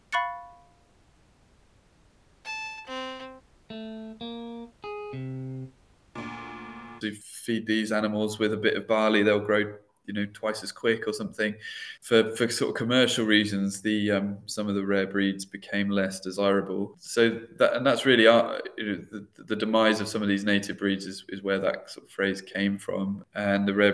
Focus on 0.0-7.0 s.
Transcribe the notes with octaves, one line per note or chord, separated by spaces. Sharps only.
F5 B5 C#6 F#6 A6 C#7
A5
C4
A3
A#3
G#4
C3
D2 A#2